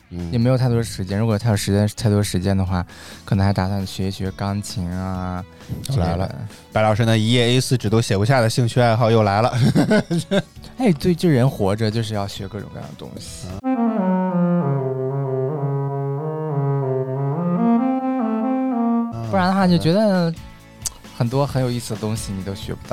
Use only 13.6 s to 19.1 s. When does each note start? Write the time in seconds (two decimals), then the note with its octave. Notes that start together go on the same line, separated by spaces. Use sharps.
13.64 C4
13.76 A#3
13.87 A3
13.99 F#3
14.30 F3
14.62 C#3
14.78 C3
14.94 C3
15.10 C#3
15.25 C3
15.50 D#3
15.58 C#3
15.89 C#3
16.20 D#3
16.52 C#3
16.84 C3
17.04 C3
17.15 C#3
17.37 F3
17.57 A#3
17.79 C4
18.00 C4
18.21 A3
18.42 C4
18.73 A#3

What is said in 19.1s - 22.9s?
不不然的话，就觉得很多很有意思的东西你都学不到。